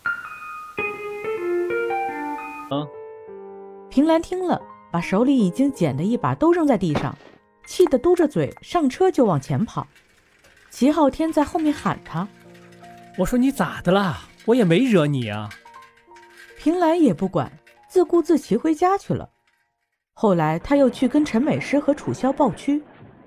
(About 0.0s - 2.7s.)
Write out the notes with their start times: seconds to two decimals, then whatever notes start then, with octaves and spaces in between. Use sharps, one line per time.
0.06 F6
0.25 D#6
0.79 G#4
0.94 G#4
1.24 A4
1.37 F4
1.70 A#4
1.90 G5
2.09 D4
2.38 D#6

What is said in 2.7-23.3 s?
平兰听了。把手里已经捡的一把都扔在地上，气得嘟着嘴上车就往前跑。齐昊天在后面喊他：“我说你咋的啦？我也没惹你啊。”平兰也不管，自顾自骑回家去了。后来他又去跟陈美诗和楚萧抱屈，